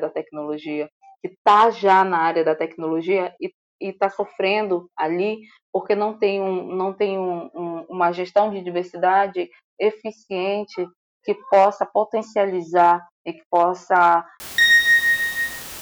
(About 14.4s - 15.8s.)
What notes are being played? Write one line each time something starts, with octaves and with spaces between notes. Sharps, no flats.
A#6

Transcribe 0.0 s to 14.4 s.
da tecnologia, que está já na área da tecnologia e e está sofrendo ali porque não tem, um, não tem um, um, uma gestão de diversidade eficiente que possa potencializar e que possa